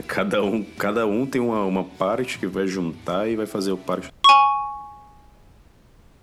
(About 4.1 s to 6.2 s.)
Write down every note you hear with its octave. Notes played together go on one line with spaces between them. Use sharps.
G#5 C#6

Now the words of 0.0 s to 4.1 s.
Cada um, cada um tem uma, uma parte que vai juntar e vai fazer parte